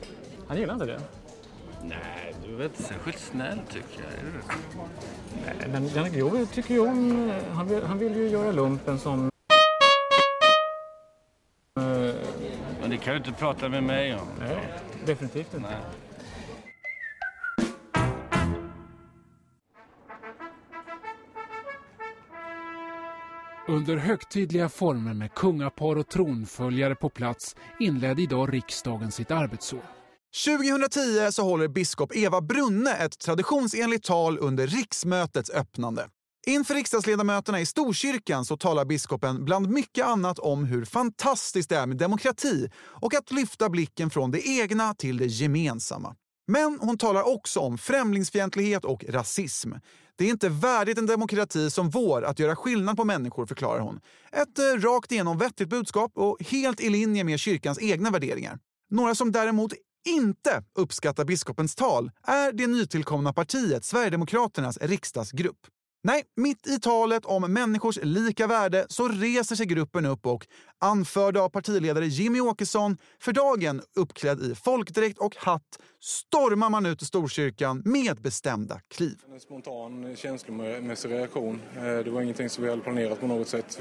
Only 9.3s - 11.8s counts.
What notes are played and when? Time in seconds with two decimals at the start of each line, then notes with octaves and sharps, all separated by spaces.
9.50 D#5
9.81 C#5
10.11 C#5
10.42 D#5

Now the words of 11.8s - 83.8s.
eh, Men det kan du inte prata med mig om. Nej, definitivt inte. Nej. Under högtidliga former med kungapar och tronföljare på plats inledde idag riksdagen sitt arbetsår. 2010 så håller biskop Eva Brunne ett traditionsenligt tal under riksmötets öppnande. Inför riksdagsledamöterna i Storkyrkan så talar biskopen bland mycket annat om hur fantastiskt det är med demokrati och att lyfta blicken från det egna till det gemensamma. Men hon talar också om främlingsfientlighet och rasism. Det är inte värdigt en demokrati som vår att göra skillnad på människor, förklarar hon. Ett eh, rakt igenom vettigt budskap och helt i linje med kyrkans egna värderingar. Några som däremot inte uppskattar biskopens tal är det nytillkomna partiet Sverigedemokraternas riksdagsgrupp. Nej, mitt i talet om människors lika värde så reser sig gruppen upp och, anförda av partiledare Jimmy Åkesson, för dagen uppklädd i folkdräkt och hatt, stormar man ut i Storkyrkan med bestämda kliv. En spontan känslomässig reaktion. Eh, Det var ingenting som vi hade planerat på något sätt.